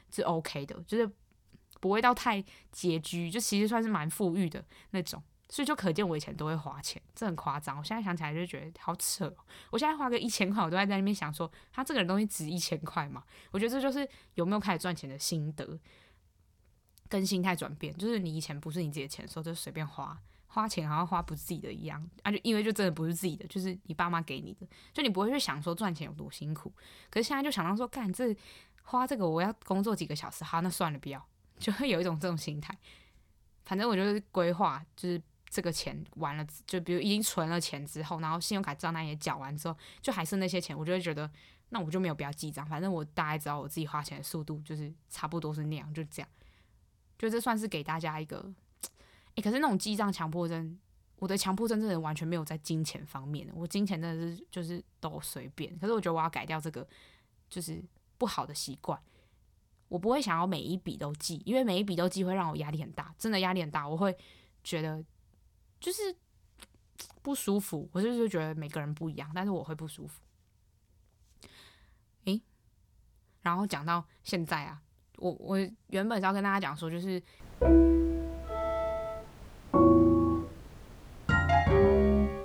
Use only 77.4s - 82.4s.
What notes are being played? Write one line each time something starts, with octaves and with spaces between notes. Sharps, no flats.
C2 E4 B4
A4 E5
A1 E2 F3 F#4 C#5 C#6
F2 D3 F6 A#6
F5 G#5
D2 G2 C#3 G4 C#5
C#2